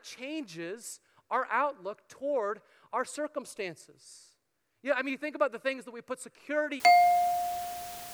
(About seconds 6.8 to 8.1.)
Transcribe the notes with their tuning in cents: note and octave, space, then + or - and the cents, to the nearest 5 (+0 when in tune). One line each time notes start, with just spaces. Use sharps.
F5 +20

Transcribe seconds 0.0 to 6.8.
changes our outlook toward our circumstances. Yeah, I mean, you think about the things that we put security